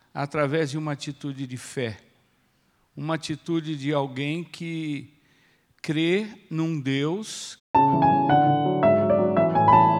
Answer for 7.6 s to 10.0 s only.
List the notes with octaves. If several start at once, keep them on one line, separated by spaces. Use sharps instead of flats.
C#3 A5
E3
G#5
E3
D3 F#5
D3
F#3
G#2 E5
F#3
D5
F#3
E3 E5
A2 G#5
B5
E3 A5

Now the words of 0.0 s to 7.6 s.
através de uma atitude de fé, uma atitude de alguém que crê num Deus